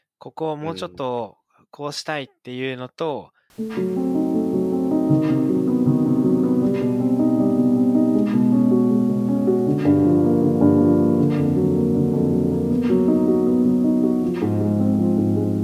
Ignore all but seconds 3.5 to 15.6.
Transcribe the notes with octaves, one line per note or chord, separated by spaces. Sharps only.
A3
F#3
C4
D#4
A3
F#3
C4
D#4
D#3
C3
F#3
B3
D#3
C3
F#3
B3
G3
B2
C4
D#4
G3
B2
C4
D#4
G#3
B2
C#4
F#4
G#3
B2
C#4
F#4
D3
G2
F3
A#3
D3
G2
F3
A#3
D3
F2
F#3
A#3
D3
F2
F#3
A#3
B3
F#3
D#4
F#4
B3
F#3
D#4
F#4
F3
G#2
G#3
C4
F3
G#2
G#3